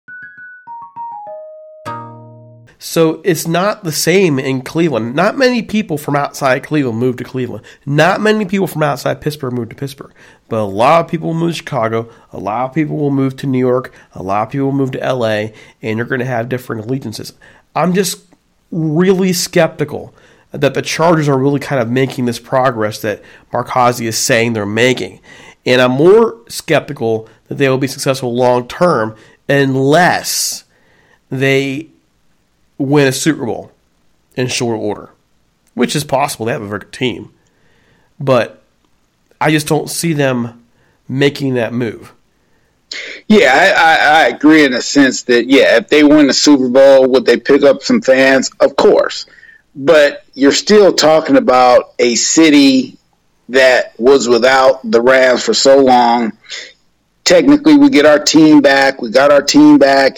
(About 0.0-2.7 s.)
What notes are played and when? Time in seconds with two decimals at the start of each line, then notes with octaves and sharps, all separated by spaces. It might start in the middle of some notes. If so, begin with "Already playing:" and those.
0.08 F#6
0.22 G#6
0.38 F#6
0.67 A#5
0.82 C#6
0.96 A#5
1.12 G#5
1.27 D#5
1.86 A#2 A#3 D#4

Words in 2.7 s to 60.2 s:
So it's not the same in Cleveland. Not many people from outside Cleveland move to Cleveland. Not many people from outside Pittsburgh move to Pittsburgh. But a lot of people will move to Chicago. A lot of people will move to New York. A lot of people will move to LA. And you're going to have different allegiances. I'm just really skeptical that the Chargers are really kind of making this progress that Markazi is saying they're making. And I'm more skeptical that they will be successful long term unless they win a Super Bowl in short order, which is possible. They have a very good team. But I just don't see them making that move. Yeah, I, I, I agree in a sense that yeah, if they win the Super Bowl, would they pick up some fans? Of course, but you're still talking about a city that was without the Rams for so long. Technically, we get our team back. We got our team back.